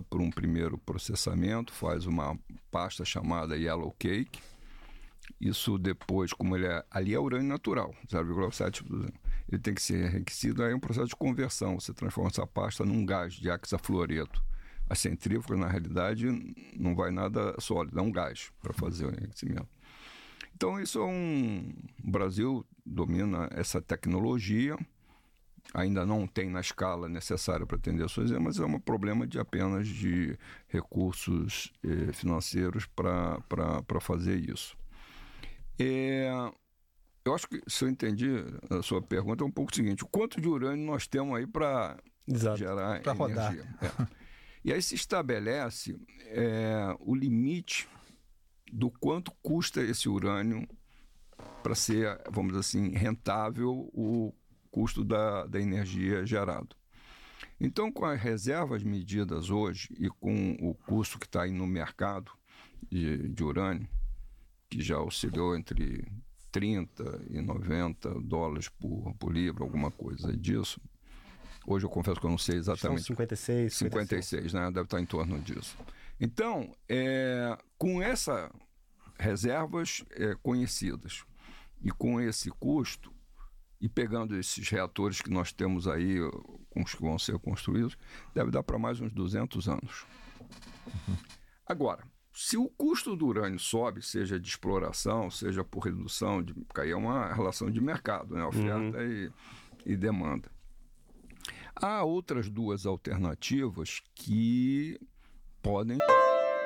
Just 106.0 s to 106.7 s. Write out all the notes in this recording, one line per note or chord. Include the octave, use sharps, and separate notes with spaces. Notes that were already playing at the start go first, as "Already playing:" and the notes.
Already playing: D5 E5
C5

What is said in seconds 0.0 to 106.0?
por um primeiro processamento, faz uma pasta chamada yellow cake. Isso depois, como ele é, ali é urânio natural, 0,7%. Ele tem que ser enriquecido, aí é um processo de conversão. Você transforma essa pasta num gás de hexafluoreto a centrífuga, na realidade, não vai nada sólido, é um gás para fazer o enriquecimento. Então, isso é um. O Brasil domina essa tecnologia, ainda não tem na escala necessária para atender as suas, mas é um problema de apenas de recursos eh, financeiros para fazer isso. É, eu acho que, se eu entendi a sua pergunta, é um pouco o seguinte: o quanto de urânio nós temos aí para gerar pra energia? É. E aí se estabelece é, o limite do quanto custa esse urânio para ser, vamos dizer assim, rentável o custo da, da energia gerado. Então, com as reservas medidas hoje e com o custo que está aí no mercado de, de urânio, que já oscilou entre 30 e 90 dólares por, por libra, alguma coisa disso. Hoje eu confesso que eu não sei exatamente. São 56, 56, 56, né? Deve estar em torno disso. Então, é, com essas reservas é, conhecidas E com esse custo, e pegando esses reatores que nós temos aí, com os que vão ser construídos, deve dar para mais uns 200 anos. Uhum. Agora, se o custo do urânio sobe, seja de exploração, seja por redução, de, aí é uma relação de mercado, né? oferta uhum. e, e demanda. Há outras duas alternativas que podem